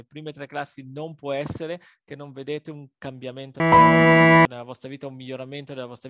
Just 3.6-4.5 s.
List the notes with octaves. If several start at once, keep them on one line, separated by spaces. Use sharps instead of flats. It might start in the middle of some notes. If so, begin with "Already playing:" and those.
Already playing: E3
B5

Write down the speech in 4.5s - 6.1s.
nella vostra vita, un miglioramento nella vostra